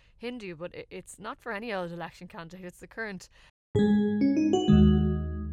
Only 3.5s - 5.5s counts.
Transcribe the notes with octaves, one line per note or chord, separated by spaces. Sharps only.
G#2 G#3 G#4
C#4
D#4
F#4
D#2 D#3 G#3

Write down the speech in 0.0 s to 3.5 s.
Hindu." But it, it's not for any old election candidate; it's the current